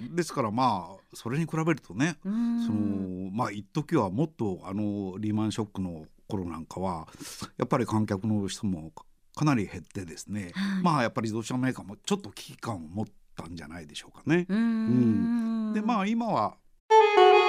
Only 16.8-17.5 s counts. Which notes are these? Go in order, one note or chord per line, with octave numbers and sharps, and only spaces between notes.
A4
G#4
F#4
G#4